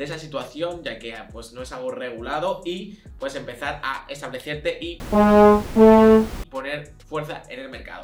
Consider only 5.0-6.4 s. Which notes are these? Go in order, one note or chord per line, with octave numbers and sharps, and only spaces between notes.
G#3
A3